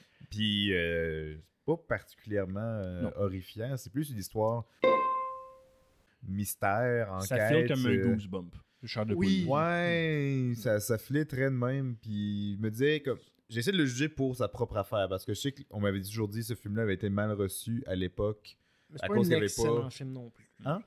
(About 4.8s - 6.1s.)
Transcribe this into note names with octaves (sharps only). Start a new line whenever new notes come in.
C5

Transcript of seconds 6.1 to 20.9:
mystère, enquête. ça fait comme un euh, goosebump. De Oui. Ouais, ça, ça flitterait de même. Puis je me disais, comme, j'essaie de le juger pour sa propre affaire parce que je sais qu'on m'avait toujours dit que ce film-là avait été mal reçu à l'époque. C'est pas un excellent pas- film non plus. Hein?